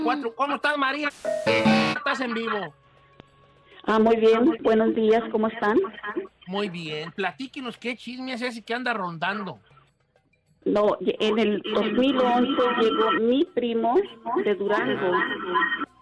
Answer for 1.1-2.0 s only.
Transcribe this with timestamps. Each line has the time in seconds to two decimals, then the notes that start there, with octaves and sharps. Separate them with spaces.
1.25 D#5 E5
1.47 A2 A#4 C#5 A5
1.65 D#3 A3 F#4 G5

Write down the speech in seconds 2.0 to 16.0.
¿Estás en vivo? Ah, muy bien. Buenos días, ¿cómo están? Muy bien, platíquenos qué chisme es ese que anda rondando. No, en el 2011 llegó mi primo de Durango